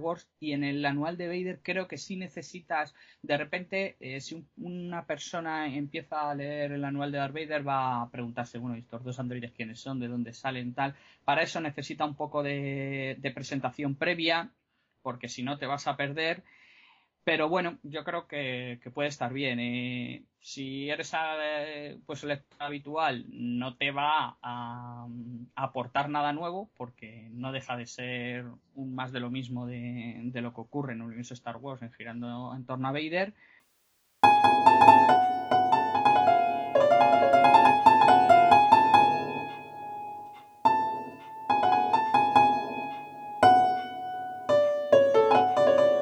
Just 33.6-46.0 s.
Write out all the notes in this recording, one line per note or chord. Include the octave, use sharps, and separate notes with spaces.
G#5
G#5
A5
G#5
A5
F#5
F#5
A5
G#5
G#5
F#5
F5
C#5
D5
F5
G#5
F5
C#5
F5
G#5
A5
G#5
A5
G#5
F#5
F5
G#5
A5
G#5
A5
G#5
F#5
G#5
A5
G#5
G#5
F#5
D5
C#5
A4
G#5
F#5
D5
C#5
D5